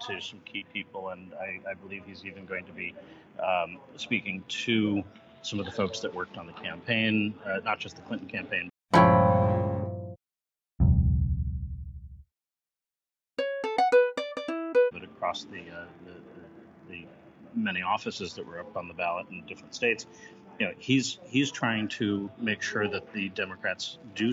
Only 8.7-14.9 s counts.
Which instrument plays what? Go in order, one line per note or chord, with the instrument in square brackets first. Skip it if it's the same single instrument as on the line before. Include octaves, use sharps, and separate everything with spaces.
[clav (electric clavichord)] C#2 C#5 [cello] G2 A#2 [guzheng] F3 E4 [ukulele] G5 B5
[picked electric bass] D#1 C2 F2
[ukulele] C#5
A4
F#5
B4
D5
D5
E4
B4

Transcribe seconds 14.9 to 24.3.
but across the, uh, the, the, many offices that were up on the ballot in different states. You know, he's he's trying to make sure that the Democrats do